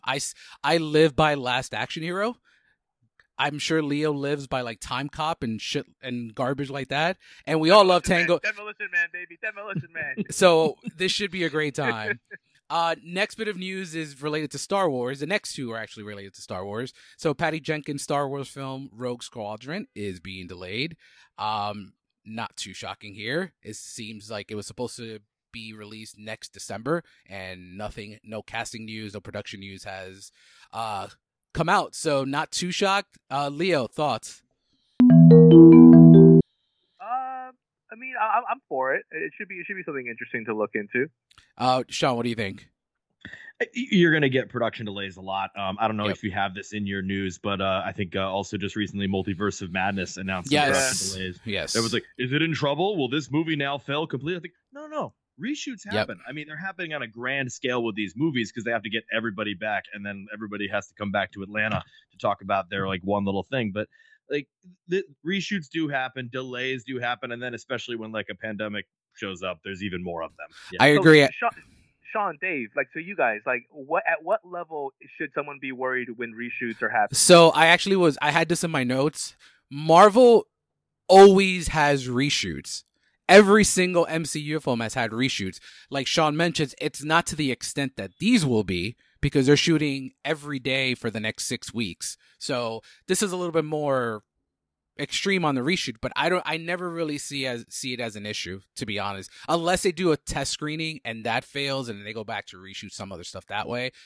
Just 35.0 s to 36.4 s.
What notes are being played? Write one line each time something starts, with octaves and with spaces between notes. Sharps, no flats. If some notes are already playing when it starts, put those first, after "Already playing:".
Already playing: B3
E3
A#4
E4
B3
E3
G4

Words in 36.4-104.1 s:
Uh, I mean, I, am for it. It should be it should be something interesting to look into. Uh, Sean, what do you think? You're going to get production delays a lot. Um, I don't know yep. if you have this in your news, but uh, I think uh, also just recently, Multiverse of Madness announced yes. production delays. Yes, it was like, is it in trouble? Will this movie now fail completely? I think no, no, reshoots happen. Yep. I mean, they're happening on a grand scale with these movies because they have to get everybody back, and then everybody has to come back to Atlanta to talk about their like one little thing. But like the reshoots do happen, delays do happen, and then especially when like a pandemic shows up, there's even more of them. Yeah. I agree. So, Sean, Sean, Dave, like so, you guys, like, what at what level should someone be worried when reshoots are happening? So I actually was, I had this in my notes. Marvel always has reshoots every single MCU film has had reshoots. Like Sean mentions, it's not to the extent that these will be because they're shooting every day for the next six weeks. So this is a little bit more extreme on the reshoot, but I don't I never really see as see it as an issue, to be honest. Unless they do a test screening and that fails and they go back to reshoot some other stuff that way.